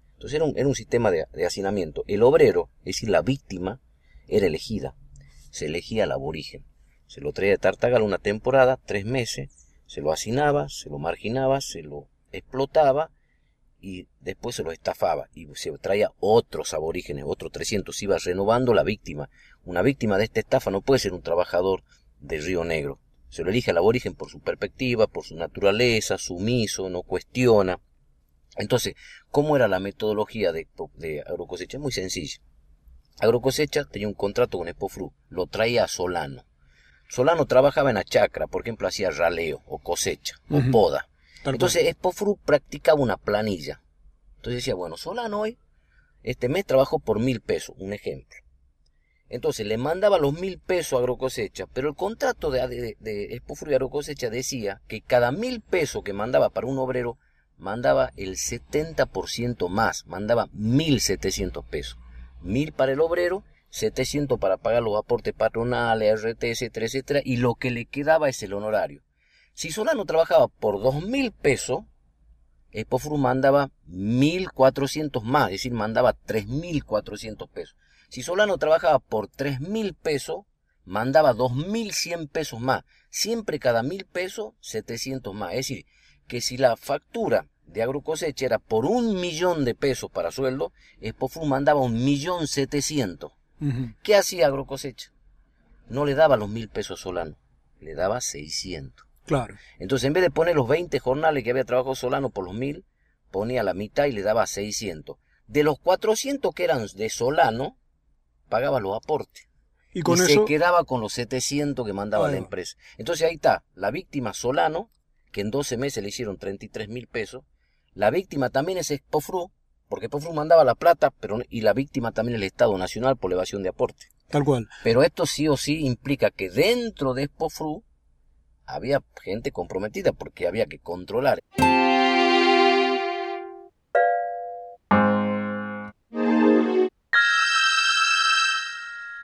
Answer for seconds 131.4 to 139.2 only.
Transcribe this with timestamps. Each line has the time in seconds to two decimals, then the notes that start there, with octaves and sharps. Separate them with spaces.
131.58 C4 F4 G4 A5
133.95 B4 D5 F5
134.91 G#2 C4
136.10 A#3 D#4 G#4 C5 A5
136.50 F#4
137.13 E6 F6 G6 G#6 A#6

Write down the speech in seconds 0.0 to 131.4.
Entonces era un, sistema de, de hacinamiento. El obrero, es decir, la víctima, era elegida se elegía al aborigen. Se lo traía de Tartagal una temporada, tres meses, se lo hacinaba, se lo marginaba, se lo explotaba y después se lo estafaba y se traía otros aborígenes, otros 300, iba renovando la víctima. Una víctima de esta estafa no puede ser un trabajador de Río Negro. Se lo elige al aborigen por su perspectiva, por su naturaleza, sumiso, no cuestiona. Entonces, ¿cómo era la metodología de, de agrocosecha? Muy sencilla. Agrocosecha tenía un contrato con Espofru, lo traía a Solano. Solano trabajaba en la chacra, por ejemplo, hacía raleo o cosecha o poda. Entonces Espofru practicaba una planilla. Entonces decía, bueno, Solano hoy, este mes trabajó por mil pesos, un ejemplo. Entonces le mandaba los mil pesos a agrocosecha, pero el contrato de, de, de y agrocosecha decía que cada mil pesos que mandaba para un obrero, mandaba el 70% más, mandaba mil setecientos pesos mil para el obrero, 700 para pagar los aportes patronales, RT, etcétera, etcétera, y lo que le quedaba es el honorario. Si Solano trabajaba por dos mil pesos, Espofru mandaba 1.400 más, es decir, mandaba 3.400 pesos. Si Solano trabajaba por 3.000 pesos, mandaba 2.100 pesos más. Siempre cada mil pesos, 700 más. Es decir, que si la factura de agrocosecha era por un millón de pesos para sueldo, Espofru mandaba un millón setecientos. ¿Qué hacía Agrocosecha? No le daba los mil pesos Solano, le daba 600. Claro. Entonces, en vez de poner los 20 jornales que había trabajado Solano por los mil, ponía la mitad y le daba 600. De los 400 que eran de Solano, pagaba los aportes. Y con se eso- quedaba con los 700 que mandaba la empresa. Entonces ahí está, la víctima Solano, que en 12 meses le hicieron 33 mil pesos. La víctima también es Expofru, porque Expofru mandaba la plata, pero y la víctima también el Estado Nacional por la evasión de aporte. Tal cual. Pero esto sí o sí implica que dentro de Expofru había gente comprometida porque había que controlar.